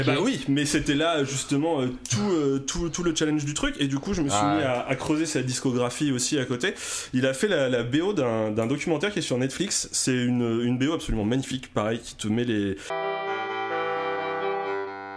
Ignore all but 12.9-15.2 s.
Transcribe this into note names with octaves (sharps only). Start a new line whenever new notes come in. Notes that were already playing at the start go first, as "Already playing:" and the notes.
Already playing: E3 G4
G3
A2
A2
E3
G2
E3
G3
G2
G2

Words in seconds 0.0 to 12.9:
Eh bah oui, mais c'était là justement euh, tout, euh, tout, tout le challenge du truc et du coup je me suis Ah mis ouais. à, à creuser sa discographie aussi à côté. Il a fait la, la BO d'un d'un documentaire qui est sur Netflix. C'est une, une BO absolument magnifique, pareil, qui te met les,